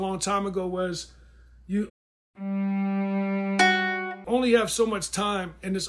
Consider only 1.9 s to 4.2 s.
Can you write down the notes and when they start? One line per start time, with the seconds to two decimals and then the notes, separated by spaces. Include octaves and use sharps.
2.38 G3
3.59 F#4